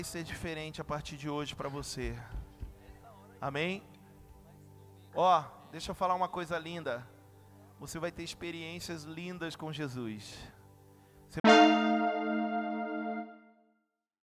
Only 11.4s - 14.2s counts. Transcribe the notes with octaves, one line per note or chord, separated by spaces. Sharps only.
A3 D#4 F5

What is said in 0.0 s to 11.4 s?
ser diferente a partir de hoje para você. Amém? Ó, deixa eu falar uma coisa linda. Você vai ter experiências lindas com Jesus. Você